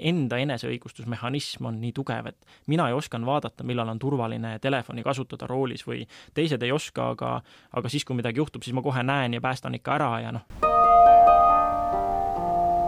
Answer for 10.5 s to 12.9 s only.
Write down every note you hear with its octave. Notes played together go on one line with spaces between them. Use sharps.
A#3 D#5
F5
D4 G5
D#5
D4
G3
F3